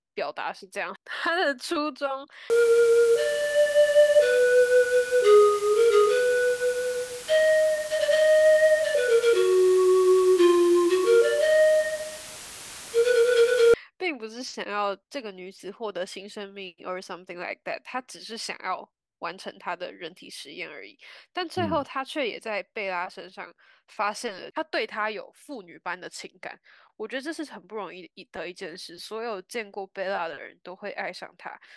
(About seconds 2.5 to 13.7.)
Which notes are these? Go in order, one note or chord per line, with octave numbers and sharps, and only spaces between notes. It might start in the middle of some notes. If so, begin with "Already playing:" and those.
Already playing: A#4
D5
B4
G#4
A#4
G#4
B4
D#5
D#5
D5
D#5
D5
B4
A#4
A#4
F#4
F4
F#4
A#4
D5
D#5
A#4
B4
A#4
B4
A#4
B4
A#4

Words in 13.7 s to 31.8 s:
并不是想要这个女子获得新生命，or something like that，他只是想要完成他的人体实验而已。但最后嗯他却也在贝拉身上发现了他对她有父女般的情感。我觉得这是很不容易的一件事，所有见过贝拉的人都会爱上他。